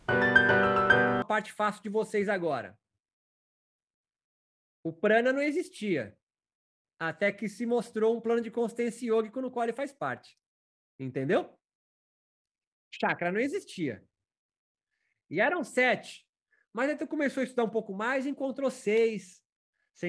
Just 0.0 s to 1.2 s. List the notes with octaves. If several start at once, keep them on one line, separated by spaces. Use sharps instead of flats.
B2 G3 B3 F#6
A6
G6
B2 G3 B3 F#6
E6
E6
B2 G3 B3 G6